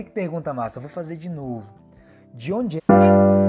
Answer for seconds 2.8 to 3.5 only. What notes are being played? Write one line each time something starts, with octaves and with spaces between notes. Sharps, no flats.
G2 G3 D4 F4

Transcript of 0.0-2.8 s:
que pergunta massa, vou fazer de novo. De onde